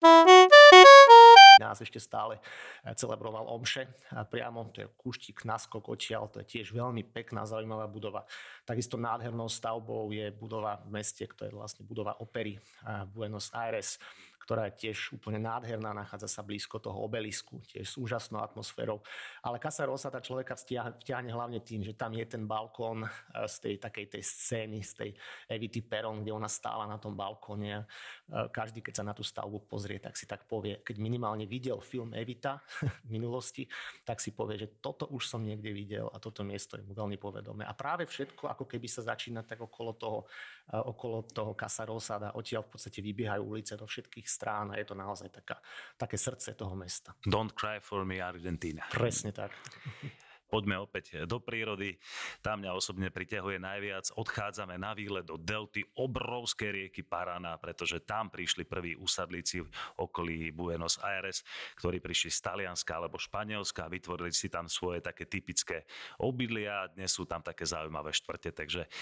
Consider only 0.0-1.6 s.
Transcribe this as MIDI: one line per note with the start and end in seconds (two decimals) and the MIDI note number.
0.04 0.21 64
0.26 0.42 66
0.52 0.71 74
0.72 0.84 66
0.84 1.02 73
1.09 1.31 70
1.36 1.55 79